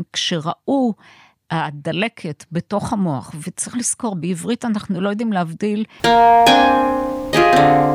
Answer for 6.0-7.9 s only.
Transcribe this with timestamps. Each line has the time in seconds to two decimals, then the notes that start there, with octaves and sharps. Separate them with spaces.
6.04 A#3
6.46 C4 D4 G5 G#5
7.33 F4 G4 G#4 D#5
7.53 D3 C4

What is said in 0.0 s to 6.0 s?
כשראו הדלקת בתוך המוח, וצריך לזכור, בעברית אנחנו לא יודעים להבדיל,